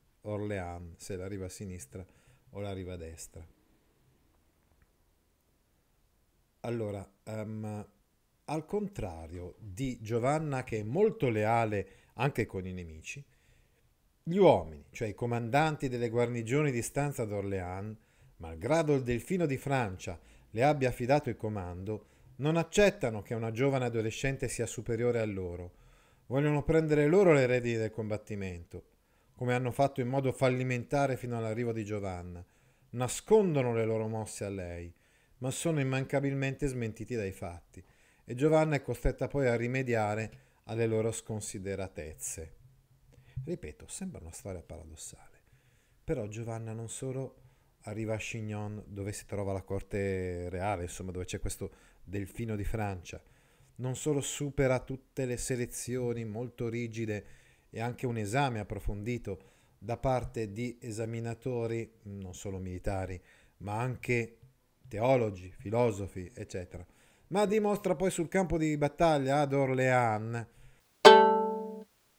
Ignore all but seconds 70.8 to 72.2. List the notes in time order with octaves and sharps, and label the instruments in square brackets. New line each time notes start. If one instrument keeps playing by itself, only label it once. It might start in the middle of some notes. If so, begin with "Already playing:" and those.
[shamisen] G3 A3 A4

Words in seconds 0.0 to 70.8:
Orléans, se la riva sinistra o la riva destra. Allora, um, al contrario di Giovanna che è molto leale anche con i nemici, gli uomini, cioè i comandanti delle guarnigioni di stanza d'Orléans, malgrado il delfino di Francia le abbia affidato il comando, non accettano che una giovane adolescente sia superiore a loro. Vogliono prendere loro le redini del combattimento, come hanno fatto in modo fallimentare fino all'arrivo di Giovanna. Nascondono le loro mosse a lei, ma sono immancabilmente smentiti dai fatti e Giovanna è costretta poi a rimediare alle loro sconsideratezze. Ripeto, sembra una storia paradossale, però Giovanna non solo arriva a Chignon dove si trova la corte reale, insomma dove c'è questo delfino di Francia, non solo supera tutte le selezioni molto rigide e anche un esame approfondito da parte di esaminatori, non solo militari, ma anche teologi, filosofi, eccetera, ma dimostra poi sul campo di battaglia ad Orléans